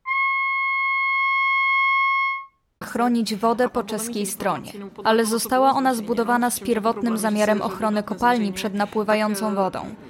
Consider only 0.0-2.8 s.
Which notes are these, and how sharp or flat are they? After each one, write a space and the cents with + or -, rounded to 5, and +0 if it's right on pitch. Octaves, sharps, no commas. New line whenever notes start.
C#6 -40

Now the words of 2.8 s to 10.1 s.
chronić wodę po czeskiej stronie. Ale została ona zbudowana z pierwotnym zamiarem ochrony kopalni przed napływającą wodą